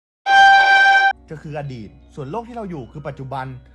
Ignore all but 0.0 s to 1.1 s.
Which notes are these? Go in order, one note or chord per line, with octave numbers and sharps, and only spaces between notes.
G5
G5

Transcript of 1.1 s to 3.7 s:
จะคืออดีต ส่วนโลกที่เราอยู่คือปัจจุบัน